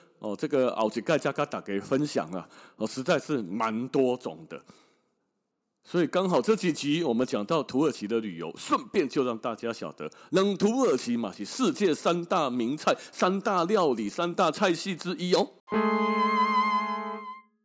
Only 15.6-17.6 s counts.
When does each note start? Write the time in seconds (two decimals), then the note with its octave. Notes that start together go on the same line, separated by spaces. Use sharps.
15.72 G#3 A3 G#4 C6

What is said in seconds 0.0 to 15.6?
哦，这个奥吉盖加嘎打给分享啊，哦，实在是蛮多种的，所以刚好这几集我们讲到土耳其的旅游，顺便就让大家晓得，冷土耳其嘛是世界三大名菜、三大料理、三大菜系之一哦。